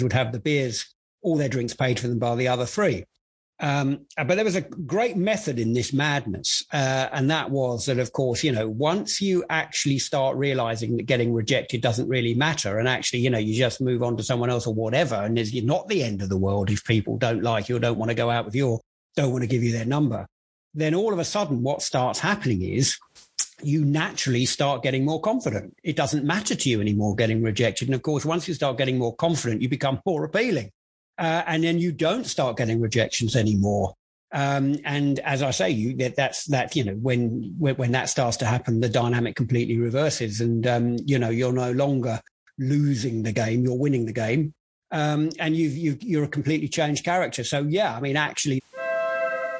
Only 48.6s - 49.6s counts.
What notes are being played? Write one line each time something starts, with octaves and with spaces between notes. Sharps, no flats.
C5 E5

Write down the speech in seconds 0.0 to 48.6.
would have the beers, all their drinks paid for them by the other three. Um, but there was a great method in this madness. Uh, and that was that, of course, you know, once you actually start realizing that getting rejected doesn't really matter and actually, you know, you just move on to someone else or whatever. And it's not the end of the world if people don't like you or don't want to go out with you or don't want to give you their number. Then all of a sudden, what starts happening is you naturally start getting more confident. It doesn't matter to you anymore getting rejected. And of course, once you start getting more confident, you become more appealing uh, and then you don't start getting rejections anymore. Um, and as I say, you that, that's that you know when, when, when that starts to happen, the dynamic completely reverses, and um, you know you're no longer losing the game, you're winning the game. Um, and you've, you've, you're a completely changed character. So yeah, I mean, actually